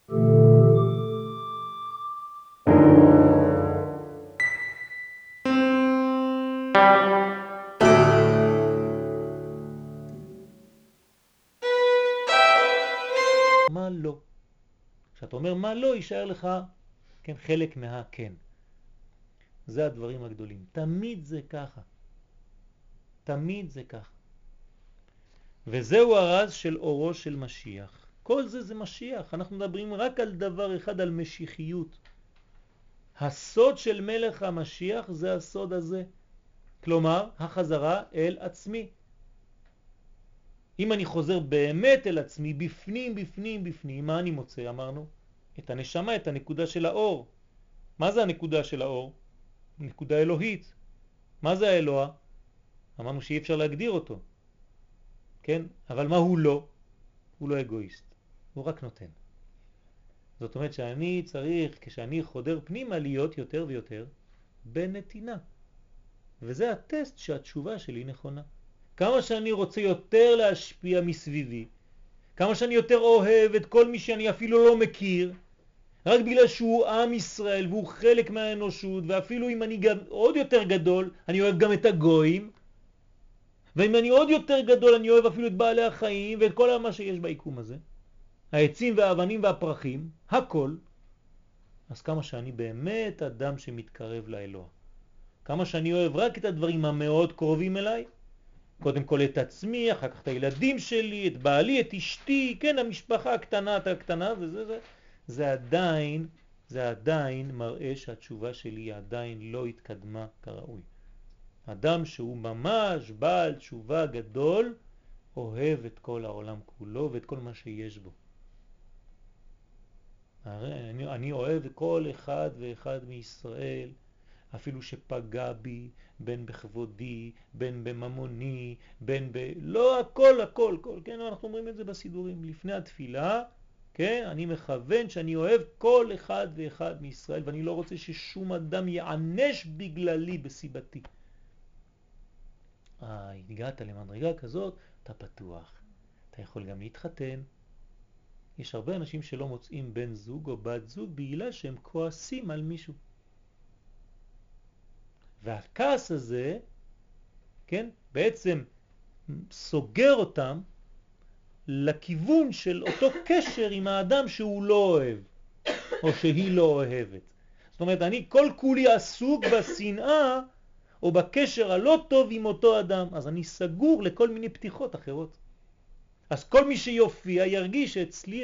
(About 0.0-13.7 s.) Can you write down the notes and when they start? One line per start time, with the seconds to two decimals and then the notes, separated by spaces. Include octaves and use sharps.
0.11 A#2 D3 E3 A3 G4 A4
0.76 D6
2.67 C#2 F#2 D3 F3 D4 D#4 G#4 A#4
4.40 B6
5.45 C4
6.75 G3
7.81 D2 A2 A3 D6
11.62 B4
12.27 E5 G5
12.58 B4
13.11 C5 C6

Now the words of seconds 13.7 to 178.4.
מה לא. כשאתה אומר מה לא, יישאר לך כן, חלק מהכן. זה הדברים הגדולים. תמיד זה ככה. תמיד זה ככה. וזהו הרז של אורו של משיח. כל זה זה משיח. אנחנו מדברים רק על דבר אחד, על משיחיות. הסוד של מלך המשיח זה הסוד הזה. כלומר, החזרה אל עצמי. אם אני חוזר באמת אל עצמי, בפנים, בפנים, בפנים, מה אני מוצא? אמרנו, את הנשמה, את הנקודה של האור. מה זה הנקודה של האור? נקודה אלוהית. מה זה האלוה? אמרנו שאי אפשר להגדיר אותו. כן? אבל מה הוא לא? הוא לא אגואיסט, הוא רק נותן. זאת אומרת שאני צריך, כשאני חודר פנימה, להיות יותר ויותר בנתינה. וזה הטסט שהתשובה שלי נכונה. כמה שאני רוצה יותר להשפיע מסביבי, כמה שאני יותר אוהב את כל מי שאני אפילו לא מכיר, רק בגלל שהוא עם ישראל והוא חלק מהאנושות, ואפילו אם אני גם עוד יותר גדול, אני אוהב גם את הגויים, ואם אני עוד יותר גדול, אני אוהב אפילו את בעלי החיים ואת כל מה שיש ביקום הזה, העצים והאבנים והפרחים, הכל, אז כמה שאני באמת אדם שמתקרב לאלוה. כמה שאני אוהב רק את הדברים המאוד קרובים אליי, קודם כל את עצמי, אחר כך את הילדים שלי, את בעלי, את אשתי, כן, המשפחה הקטנה, את הקטנה, וזה זה, זה עדיין, זה עדיין מראה שהתשובה שלי עדיין לא התקדמה כראוי. אדם שהוא ממש בעל תשובה גדול, אוהב את כל העולם כולו ואת כל מה שיש בו. הרי אני, אני אוהב כל אחד ואחד מישראל, אפילו שפגע בי, בין בכבודי, בין בממוני, בין ב... לא הכל, הכל, הכל, כן, אנחנו אומרים את זה בסידורים. לפני התפילה, כן, אני מכוון שאני אוהב כל אחד ואחד מישראל, ואני לא רוצה ששום אדם יענש בגללי בסיבתי. אה, הגעת למדרגה כזאת, אתה פתוח. אתה יכול גם להתחתן. יש הרבה אנשים שלא מוצאים בן זוג או בת זוג בגלל שהם כועסים על מישהו. והכעס הזה, כן, בעצם סוגר אותם לכיוון של אותו קשר עם האדם שהוא לא אוהב, או שהיא לא אוהבת. זאת אומרת, אני כל כולי עסוק בשנאה או בקשר הלא טוב עם אותו אדם, אז אני סגור לכל מיני פתיחות אחרות. אז כל מי שיופיע ירגיש אצלי